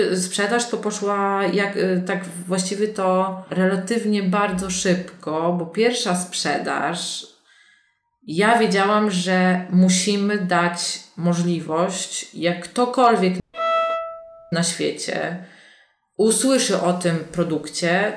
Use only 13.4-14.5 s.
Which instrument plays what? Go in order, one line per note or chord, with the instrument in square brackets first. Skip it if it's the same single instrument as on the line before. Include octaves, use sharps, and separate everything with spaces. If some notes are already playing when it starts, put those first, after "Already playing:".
[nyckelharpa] E5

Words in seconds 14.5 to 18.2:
na świecie usłyszy o tym produkcie,